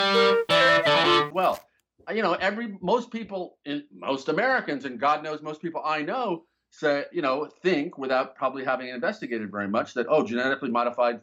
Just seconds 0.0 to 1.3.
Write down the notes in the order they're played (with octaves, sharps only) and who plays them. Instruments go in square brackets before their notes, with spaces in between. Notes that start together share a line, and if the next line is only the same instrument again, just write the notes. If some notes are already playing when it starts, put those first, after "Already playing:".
Already playing: [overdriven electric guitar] G3
[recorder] A#4
[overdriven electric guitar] E3 [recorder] D5
[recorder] C5
D5
E5
[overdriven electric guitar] D3 [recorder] D5
[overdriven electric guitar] E3
[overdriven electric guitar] D3 [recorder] F4